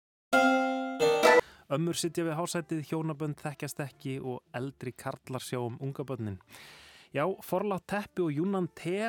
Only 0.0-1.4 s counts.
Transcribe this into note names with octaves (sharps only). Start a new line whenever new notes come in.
C4 F5
D#3 D4
E4 B4 E5 A5